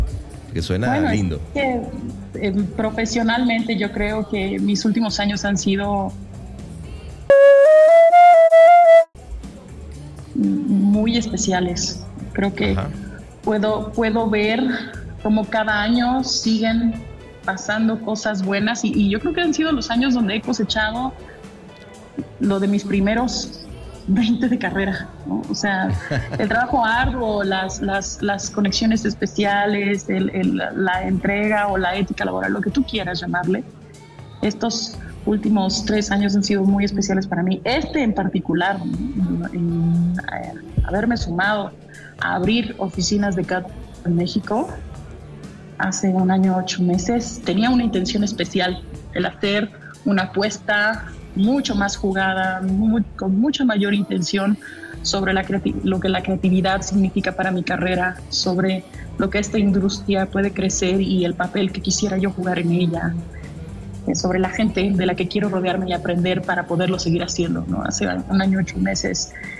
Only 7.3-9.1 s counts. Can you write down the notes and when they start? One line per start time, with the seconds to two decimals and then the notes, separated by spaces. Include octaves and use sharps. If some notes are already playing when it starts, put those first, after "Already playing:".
Already playing: C#5
7.65 D#5
7.88 E5
8.11 F5
8.34 E5
8.51 E5
8.68 F5
8.85 E5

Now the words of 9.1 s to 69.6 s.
muy especiales. Creo que puedo, puedo ver cómo cada año siguen pasando cosas buenas y, y, yo creo que han sido los años donde he cosechado lo de mis primeros 20 de carrera, O sea, el trabajo arduo, las, las, las conexiones especiales, la entrega o la ética laboral, lo que tú quieras llamarle. Estos últimos tres años han sido muy especiales para mí. Este en particular, en, eh, haberme sumado a abrir oficinas de CAT en México hace un año, ocho meses, tenía una intención especial, el hacer una apuesta mucho más jugada, con mucha mayor intención sobre la lo que la creatividad significa para mi carrera, sobre lo que esta industria puede crecer y el papel que quisiera yo jugar en ella, eh, sobre la gente de la que quiero rodearme y aprender para poderlo seguir haciendo. ¿no? Hace un año, ocho meses,